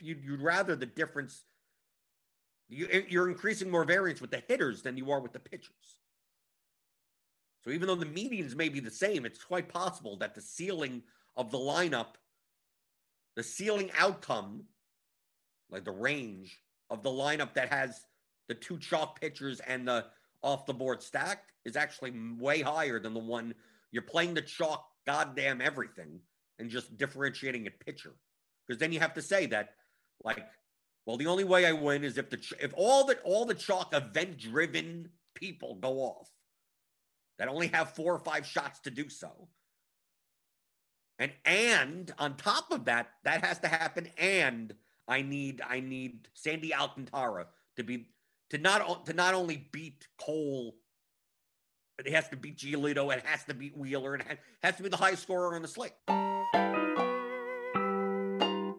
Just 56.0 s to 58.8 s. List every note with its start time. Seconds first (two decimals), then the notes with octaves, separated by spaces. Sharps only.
56.08 G3 A5 A#5
56.54 G3 E4 A4 B4 F5 G5
56.74 D#4 F4 D#5
56.96 F#3 B3 G5 C#6
57.75 G3 G4 E6
58.40 D#4 F4 A#5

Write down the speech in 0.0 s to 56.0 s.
You'd, you'd rather the difference. You, you're increasing more variance with the hitters than you are with the pitchers. So even though the medians may be the same, it's quite possible that the ceiling of the lineup, the ceiling outcome, like the range of the lineup that has the two chalk pitchers and the off the board stack is actually way higher than the one you're playing the chalk goddamn everything and just differentiating a pitcher. Because then you have to say that, like, well, the only way I win is if the if all the all the chalk event driven people go off that only have four or five shots to do so. And and on top of that, that has to happen. And I need I need Sandy Alcantara to be to not to not only beat Cole, it has to beat Giolito, it has to beat Wheeler, and has to be the highest scorer on the slate.